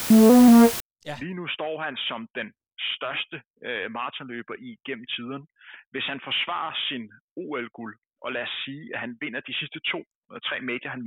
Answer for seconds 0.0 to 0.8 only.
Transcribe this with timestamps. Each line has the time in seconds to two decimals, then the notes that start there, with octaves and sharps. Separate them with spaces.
0.10 A3
0.29 B3
0.48 A#3